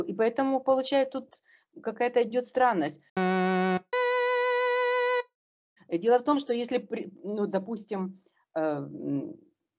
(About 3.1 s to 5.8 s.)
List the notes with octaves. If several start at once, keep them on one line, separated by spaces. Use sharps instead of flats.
F#3
B4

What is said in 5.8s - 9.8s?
Дело в том, что если, ну, допустим, э,